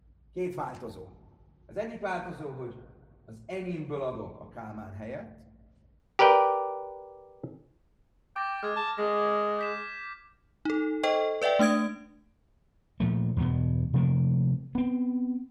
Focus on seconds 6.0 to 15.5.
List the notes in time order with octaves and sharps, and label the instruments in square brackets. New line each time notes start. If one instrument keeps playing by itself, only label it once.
[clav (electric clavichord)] G4 A#4 B4 D5 G5
[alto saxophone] G5 [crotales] D6 A6 A#6
[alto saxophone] G#3 [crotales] F6 G#6
[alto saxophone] A5
[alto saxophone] G#3 [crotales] A#6
[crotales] G6 B6 E7
[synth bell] D#4 A4
A4 C5 D#5 G5 C#6
B4 D5 E5 F#5 G5
A3 D4 D#6 G#6 D7
[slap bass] A#2 F3 A3
E2 G2 B2
C3 F3 A3 A#3
B3 C4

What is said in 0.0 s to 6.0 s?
Két változó. Az egyik változó, hogy az enyémből adok a Kálmán helyett,